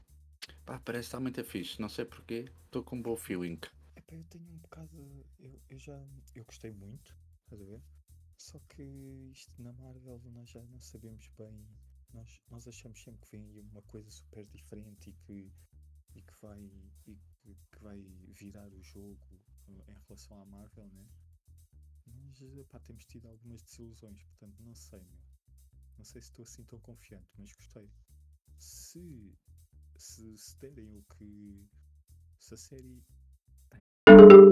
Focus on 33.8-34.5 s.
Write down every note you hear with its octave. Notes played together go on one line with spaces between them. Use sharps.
G3 B3 D4 A4
G#4
G4